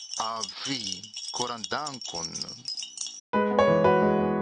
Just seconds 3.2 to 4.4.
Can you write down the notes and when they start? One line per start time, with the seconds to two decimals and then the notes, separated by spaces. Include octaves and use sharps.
3.33 G#3 B4
3.51 B3
3.59 C#5
3.67 E3
3.84 F#4 B4
4.02 G#3
4.18 B3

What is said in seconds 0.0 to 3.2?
avi coran dankon.